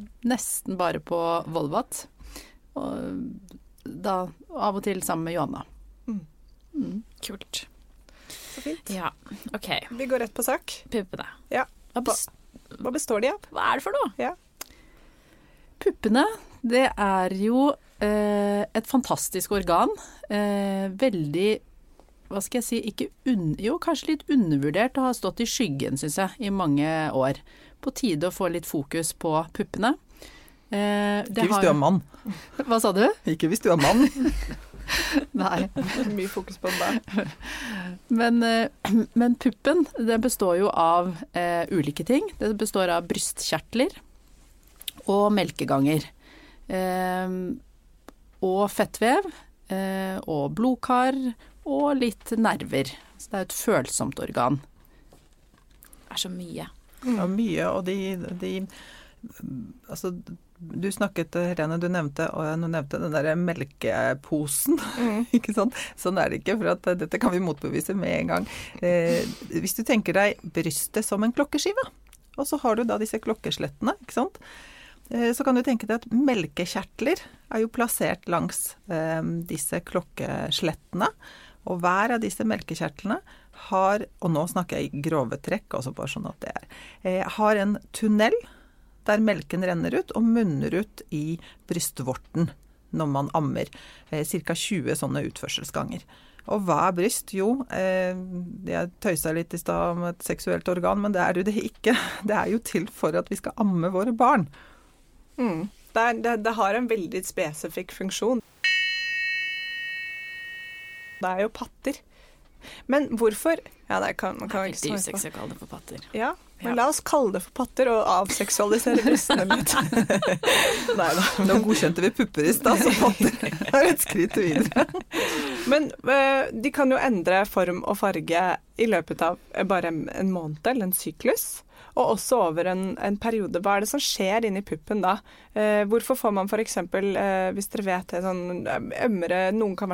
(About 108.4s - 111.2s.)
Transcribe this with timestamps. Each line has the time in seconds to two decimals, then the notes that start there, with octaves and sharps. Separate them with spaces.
108.64 A#6 C#7 E7 F#7